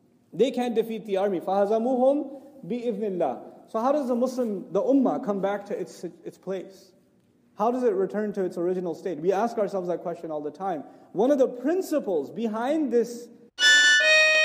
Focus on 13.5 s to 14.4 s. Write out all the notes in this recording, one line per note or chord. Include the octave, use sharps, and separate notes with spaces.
F#6 A6
D#5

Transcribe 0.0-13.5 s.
They can't defeat the army. فَهَزَمُوهُمْ بِإِذْنِ So how does the Muslim, the ummah, come back to its, its place? How does it return to its original state? We ask ourselves that question all the time. One of the principles behind this